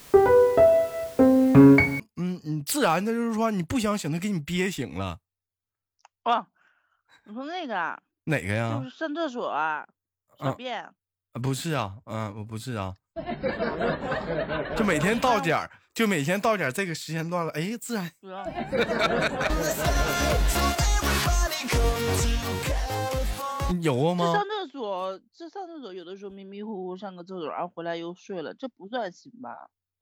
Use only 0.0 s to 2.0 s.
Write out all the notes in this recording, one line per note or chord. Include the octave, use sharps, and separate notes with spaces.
G4
B4
E5
C4
C#3
C#7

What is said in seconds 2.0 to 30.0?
嗯，你自然的，就是说你不想醒，他给你憋醒了，哦，你说那个啊，哪个呀？就是上厕所啊，小啊便。啊，不是啊，嗯、我不是啊，就每天到点儿，就每天到点儿这个时间段了，哎，自然有啊吗这上？厕所，这上厕所有的时候迷迷糊糊上个厕所，然后回来又睡了，这不算醒吧？